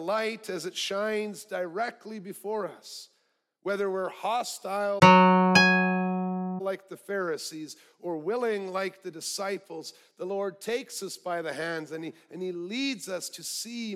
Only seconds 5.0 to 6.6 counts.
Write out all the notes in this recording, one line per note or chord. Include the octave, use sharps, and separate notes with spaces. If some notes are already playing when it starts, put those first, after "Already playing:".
F#3
G#5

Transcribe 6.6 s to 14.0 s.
like the Pharisees or willing like the disciples, the Lord takes us by the hands and he, and he leads us to see